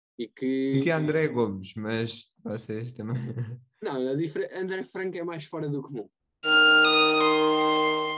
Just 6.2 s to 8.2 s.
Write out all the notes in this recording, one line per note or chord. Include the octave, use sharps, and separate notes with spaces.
D#3 F6
D#6
C6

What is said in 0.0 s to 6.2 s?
E que. Metia André Gomes, mas vocês também. Não. André Franco é mais fora do comum.